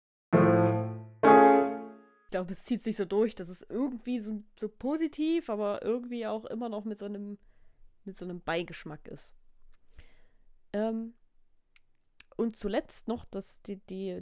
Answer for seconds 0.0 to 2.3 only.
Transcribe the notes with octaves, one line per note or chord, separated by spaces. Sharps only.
A2 F3 A3
A3 C#4 F4 G#4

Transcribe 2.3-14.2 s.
glaub, es zieht sich so durch, dass es irgendwie so, so positiv, aber irgendwie auch immer noch mit so einem, mit so einem Beigeschmack ist. Ähm, und zuletzt noch das, die, die,